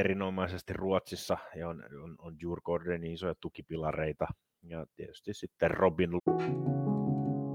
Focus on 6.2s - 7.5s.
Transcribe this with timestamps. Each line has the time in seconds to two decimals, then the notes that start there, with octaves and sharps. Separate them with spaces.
6.26 E3 F#4
6.47 C#3
6.66 C#3
6.86 G#3
7.07 C#3
7.26 C#3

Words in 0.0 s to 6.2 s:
erinomaisesti Ruotsissa ja on, on, on Jurgårdenin isoja tukipilareita ja tietysti sitten Robin